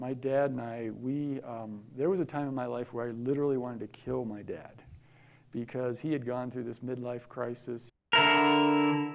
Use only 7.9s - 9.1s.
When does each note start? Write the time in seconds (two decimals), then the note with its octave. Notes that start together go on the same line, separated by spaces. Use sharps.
8.13 D3 E4 A#4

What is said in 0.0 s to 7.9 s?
My dad and I, we, um, there was a time in my life where I literally wanted to kill my dad because he had gone through this midlife crisis.